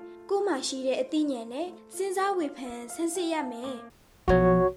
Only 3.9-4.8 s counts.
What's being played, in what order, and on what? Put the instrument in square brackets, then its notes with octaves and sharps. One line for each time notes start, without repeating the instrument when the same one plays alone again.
[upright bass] B1 F3 [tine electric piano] F#4 C#5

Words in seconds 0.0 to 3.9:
ကို့မှရှိတဲ့အသိဉာဏ်နဲ့စဉ်းစားဝေဖန်ဆန်းစစ်ရမယ်